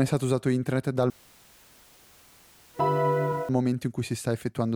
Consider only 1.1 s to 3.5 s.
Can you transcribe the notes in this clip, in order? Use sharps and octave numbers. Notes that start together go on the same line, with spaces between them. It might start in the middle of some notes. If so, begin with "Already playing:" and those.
D3 F4 G4 B4 E5 B5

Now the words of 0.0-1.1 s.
è stato usato internet dal